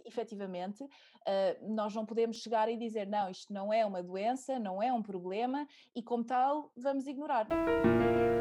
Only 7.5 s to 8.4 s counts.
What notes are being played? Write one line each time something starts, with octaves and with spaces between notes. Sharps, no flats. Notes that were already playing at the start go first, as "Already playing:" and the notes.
E4
A#4
A#2
A#3
A#3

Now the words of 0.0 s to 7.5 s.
efetivamente uh, nós não podemos chegar e dizer não, isto não é uma doença, não é um problema, e como tal, vamos ignorar.